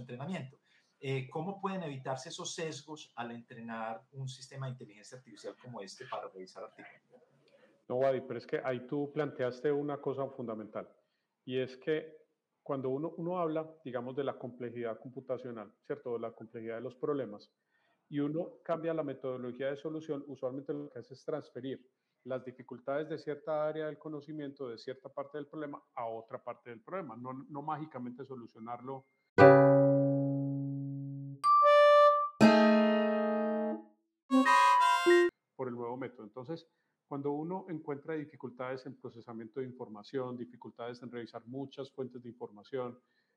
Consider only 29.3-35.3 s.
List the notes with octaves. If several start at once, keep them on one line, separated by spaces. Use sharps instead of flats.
C#3 G4 B4
D6
D5
A3 D#4 G#4
C4 C#5
G#4 C5 C#5 B5 A#6
C5 F5
F4 A#6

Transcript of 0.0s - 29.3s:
entrenamiento. ¿Cómo pueden evitarse esos sesgos al entrenar un sistema de inteligencia artificial como este para revisar artículos? No, Wadi, pero es que ahí tú planteaste una cosa fundamental y es que cuando uno, uno habla, digamos, de la complejidad computacional, ¿cierto? De la complejidad de los problemas, y uno cambia la metodología de solución, usualmente lo que hace es transferir las dificultades de cierta área del conocimiento, de cierta parte del problema, a otra parte del problema, no, no mágicamente solucionarlo